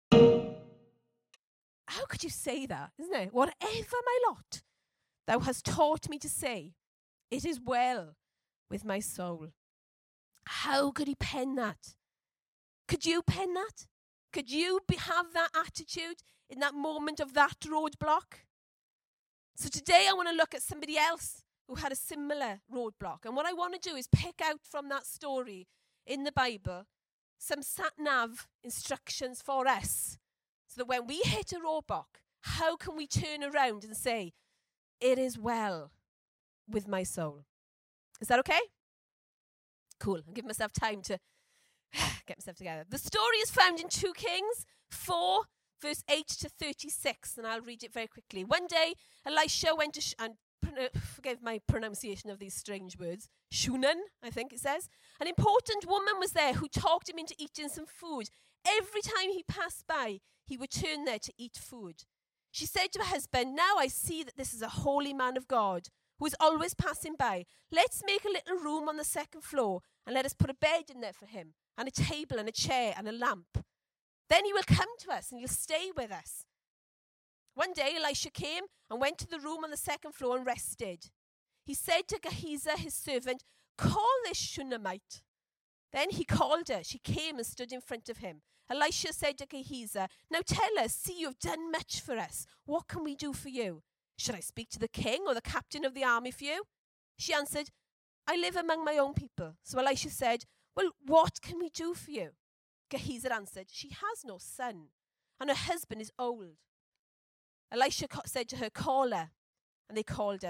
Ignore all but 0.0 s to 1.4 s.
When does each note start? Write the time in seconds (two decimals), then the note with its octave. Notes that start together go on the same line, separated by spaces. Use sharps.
0.12 B2 D#3 F#3 G#3 A#3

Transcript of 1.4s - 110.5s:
How could you say that, isn't it? Whatever my lot, thou hast taught me to say, it is well with my soul. How could he pen that? Could you pen that? Could you be, have that attitude in that moment of that roadblock? So today I want to look at somebody else who had a similar roadblock. And what I want to do is pick out from that story in the Bible some sat nav instructions for us so that when we hit a roadblock, how can we turn around and say, It is well with my soul? Is that okay? Cool. I'll give myself time to get myself together. The story is found in 2 Kings 4, verse 8 to 36, and I'll read it very quickly. One day, Elisha went to, sh- and forgive my pronunciation of these strange words, Shunan, I think it says. An important woman was there who talked him into eating some food. Every time he passed by, he would turn there to eat food. She said to her husband, Now I see that this is a holy man of God is always passing by. Let's make a little room on the second floor and let us put a bed in there for him, and a table and a chair and a lamp. Then he will come to us and he'll stay with us. One day Elisha came and went to the room on the second floor and rested. He said to Gehazi, his servant, Call this Shunammite. Then he called her. She came and stood in front of him. Elisha said to Gehazi, Now tell us, see, you have done much for us. What can we do for you? Should I speak to the king or the captain of the army for you? She answered, I live among my own people. So Elisha said, Well, what can we do for you? Gehazi answered, She has no son, and her husband is old. Elisha said to her, Call her. And they called her.